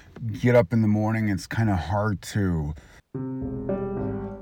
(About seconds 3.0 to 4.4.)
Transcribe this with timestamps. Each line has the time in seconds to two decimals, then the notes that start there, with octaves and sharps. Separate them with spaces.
3.14 C3
3.41 E1
3.69 G3
3.97 G#1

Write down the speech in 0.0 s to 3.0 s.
get up in the morning, it's kind of hard to